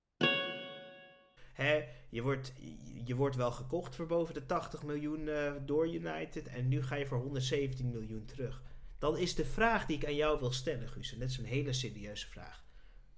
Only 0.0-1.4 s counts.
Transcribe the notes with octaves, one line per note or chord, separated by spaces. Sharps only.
C#5 F#5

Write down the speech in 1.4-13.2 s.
Hè? Je, wordt, je wordt wel gekocht voor boven de 80 miljoen uh, door United. En nu ga je voor 117 miljoen terug. Dan is de vraag die ik aan jou wil stellen, Guus. En dat is een hele serieuze vraag.